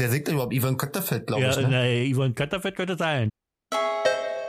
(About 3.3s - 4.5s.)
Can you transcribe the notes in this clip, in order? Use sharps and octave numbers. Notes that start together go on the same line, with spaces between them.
G#4 C#5 E5
C5 D#5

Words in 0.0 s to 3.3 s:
Wer singt denn überhaupt? Ivan Katterfeld, glaube Ja, ich, ne? nee, Yvonne Katterfett könnte sein.